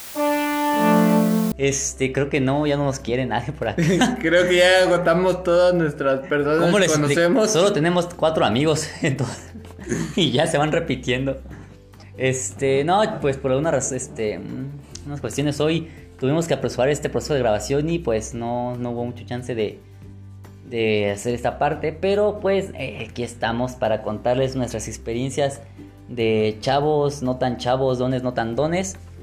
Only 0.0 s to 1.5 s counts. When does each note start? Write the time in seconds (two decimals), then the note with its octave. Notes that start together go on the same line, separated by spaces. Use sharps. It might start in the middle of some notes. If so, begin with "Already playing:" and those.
0.17 D4
0.74 F3 A3